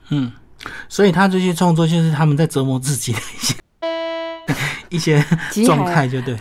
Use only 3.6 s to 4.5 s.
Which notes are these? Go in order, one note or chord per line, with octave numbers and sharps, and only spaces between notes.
E4